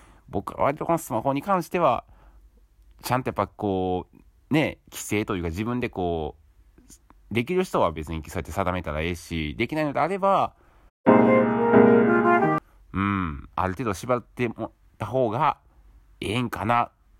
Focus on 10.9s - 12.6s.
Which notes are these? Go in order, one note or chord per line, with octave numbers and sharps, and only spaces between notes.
C2 A#2 G#3 D#4 C5
C5
A#4
C2 A#2 G#3
F4
F4
D#3 G4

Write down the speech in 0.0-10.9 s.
僕は割とこのスマホに関しては、ちゃんとやっぱこう、ね、規制というか自分でこう、できる人は別にそうやって定めたらええし、できないのであれば、